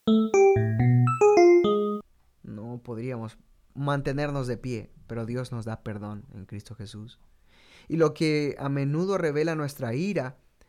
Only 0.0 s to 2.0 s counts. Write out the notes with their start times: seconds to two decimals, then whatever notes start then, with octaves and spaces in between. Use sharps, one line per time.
0.07 A3
0.34 G4
0.56 A2
0.79 B2
1.07 E6
1.21 G#4
1.37 F4
1.64 G#3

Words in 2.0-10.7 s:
no podríamos mantenernos de pie, pero Dios nos da perdón en Cristo Jesús. Y lo que a menudo revela nuestra ira